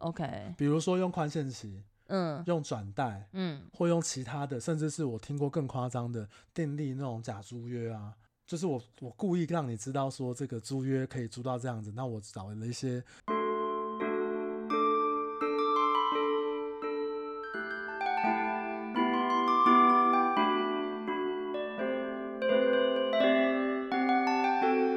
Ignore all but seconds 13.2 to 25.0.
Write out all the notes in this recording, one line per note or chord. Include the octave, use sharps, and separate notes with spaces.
A3 D4 F#4 A4 C6
A3 D4 F#4 A4
D4 A4 D6
D4 A4 E6
D6
C6
B5
D4 A4
D4 A4 E6
G6
A3 E4 G4 F#6
G6
A5
G5
F#5
A5
A3 E4 G4 G5
B3 E4 G4 B5
C6
C6
D6
B3 E4 G4 D6
D6
G5
A3 D4 F#4 B5
A3 D4 F#4 B5
D5
A3 C4 G4 C5
C5
A3 C4 G4 B4
C5
C5
E5
C4 G4 D5
C4 G4 F#5
F#5
A5
G5
C4 F#4 A4 G5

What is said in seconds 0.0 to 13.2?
OK，比如说用宽限期，嗯，用转贷，嗯，或用其他的，甚至是我听过更夸张的订立那种假租约啊。就是我，我故意让你知道说这个租约可以租到这样子，那我找了一些